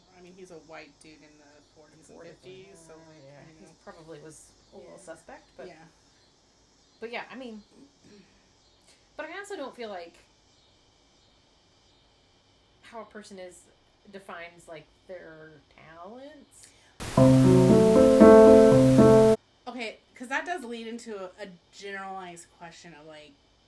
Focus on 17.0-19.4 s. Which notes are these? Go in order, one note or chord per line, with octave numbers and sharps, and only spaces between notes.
C3
F#3
A3
C4
A3
C4
C3
A3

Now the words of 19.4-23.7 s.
Okay, because that does lead into a, a generalized question of like